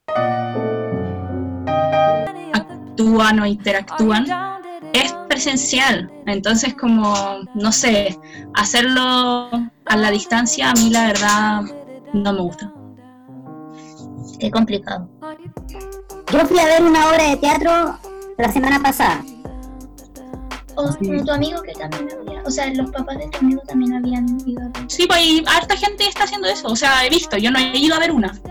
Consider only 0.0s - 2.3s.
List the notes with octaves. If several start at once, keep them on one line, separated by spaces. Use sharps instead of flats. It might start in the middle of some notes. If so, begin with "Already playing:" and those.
D#5
A#2 D5 F#5
A3 D#4 A4 C5
F#2
F#3 C4
D3 D#5 G5
D#5 G5
F#3 A#3 F#4 A4